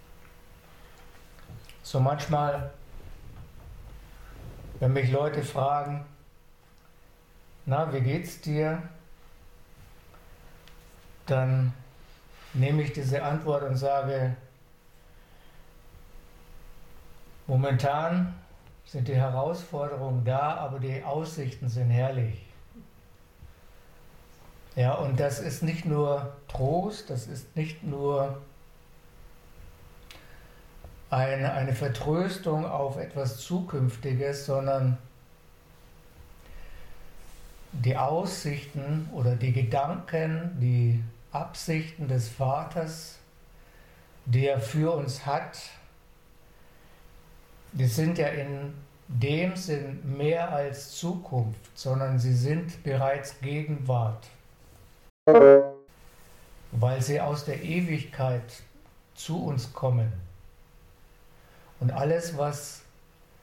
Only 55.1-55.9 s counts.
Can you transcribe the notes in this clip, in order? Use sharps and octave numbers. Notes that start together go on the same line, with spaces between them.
D#3
A#3
C#3